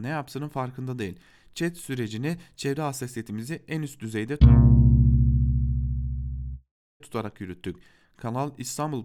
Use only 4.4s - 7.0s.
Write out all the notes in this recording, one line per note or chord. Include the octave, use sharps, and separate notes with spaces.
C2 A#2